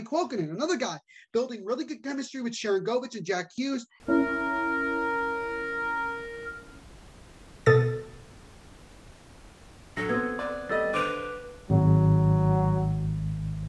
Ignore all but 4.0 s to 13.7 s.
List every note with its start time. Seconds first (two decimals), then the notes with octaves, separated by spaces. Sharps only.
4.08 C#4 E4 A#4
7.66 B2 A4 D#6 A6
9.97 F#3 D4 A4 A#6
10.09 B3 C4 E6 G#6
10.39 B4 D5
10.69 G3 A3 D#5 E6 A6
10.94 D3 B4 C5 D6 D7 F7
11.70 G#1 F#3